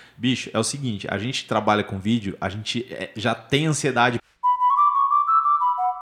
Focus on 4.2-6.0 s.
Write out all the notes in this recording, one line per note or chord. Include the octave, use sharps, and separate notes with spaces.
B5
B5
C#6
D6
C#6
D6
E6
D6
B5
F#5